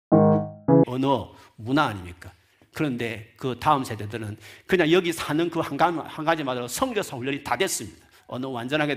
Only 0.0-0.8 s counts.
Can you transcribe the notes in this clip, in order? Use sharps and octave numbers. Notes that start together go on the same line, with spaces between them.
G#2 D#3
C#3 E3